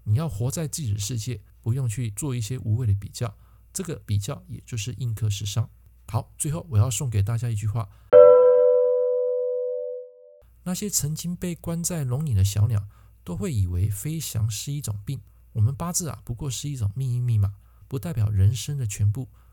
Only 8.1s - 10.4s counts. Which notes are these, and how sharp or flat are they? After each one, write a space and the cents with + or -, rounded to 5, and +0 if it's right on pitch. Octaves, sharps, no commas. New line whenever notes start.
B4 +15 D5 +0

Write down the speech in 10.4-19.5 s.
那些曾经被关在笼里的小鸟，都会以为飞翔是一种病。我们八字啊，不过是一种命运密码，不代表人生的全部。